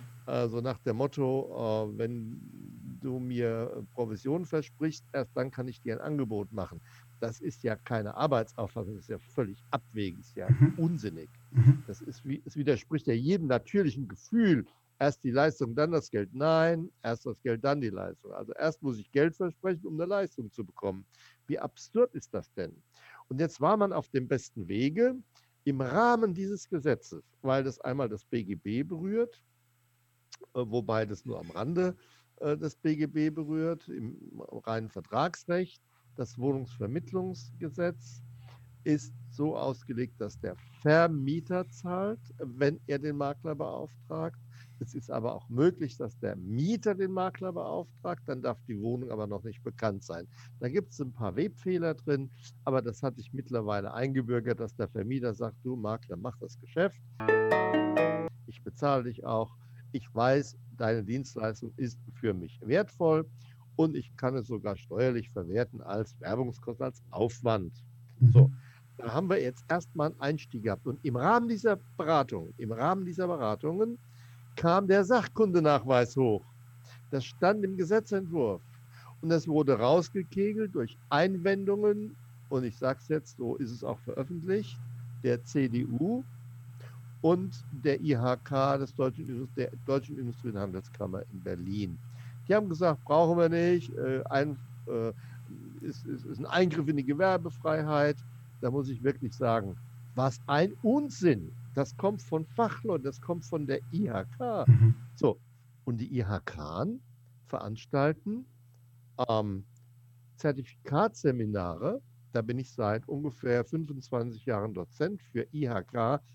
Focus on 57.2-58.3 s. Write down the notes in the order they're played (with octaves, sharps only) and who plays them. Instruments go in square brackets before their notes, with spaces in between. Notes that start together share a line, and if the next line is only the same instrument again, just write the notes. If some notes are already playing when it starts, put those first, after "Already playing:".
Already playing: [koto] A2 A3
[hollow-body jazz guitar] A4
[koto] F#3 [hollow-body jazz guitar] D#5
[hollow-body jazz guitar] D#4
[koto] E3 [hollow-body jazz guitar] D#5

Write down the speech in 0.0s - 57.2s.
Also nach dem Motto, äh, wenn du mir Provision versprichst, erst dann kann ich dir ein Angebot machen. Das ist ja keine Arbeitsaufwand, das ist ja völlig abwegig, ist ja mhm. unsinnig. Mhm. Das ist wie, es widerspricht ja jedem natürlichen Gefühl, erst die Leistung, dann das Geld. Nein, erst das Geld, dann die Leistung. Also erst muss ich Geld versprechen, um eine Leistung zu bekommen. Wie absurd ist das denn? Und jetzt war man auf dem besten Wege im Rahmen dieses Gesetzes, weil das einmal das BGB berührt, äh, wobei das nur am Rande äh, des BGB berührt, im reinen Vertragsrecht, das Wohnungsvermittlungsgesetz ist so ausgelegt, dass der Vermieter zahlt, wenn er den Makler beauftragt. Es ist aber auch möglich, dass der Mieter den Makler beauftragt, dann darf die Wohnung aber noch nicht bekannt sein. Da gibt es ein paar Webfehler drin, aber das hat sich mittlerweile eingebürgert, dass der Vermieter sagt, du Makler, mach das Geschäft,